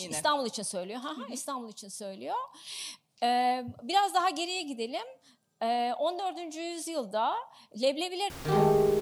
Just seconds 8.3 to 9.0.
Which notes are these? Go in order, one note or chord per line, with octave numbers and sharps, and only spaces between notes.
D#3 G#3 A3 G4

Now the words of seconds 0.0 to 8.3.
yine. İstanbul için söylüyor. Ha, ha, İstanbul için söylüyor. Ee, biraz daha geriye gidelim. Ee, 14. yüzyılda Leblebiler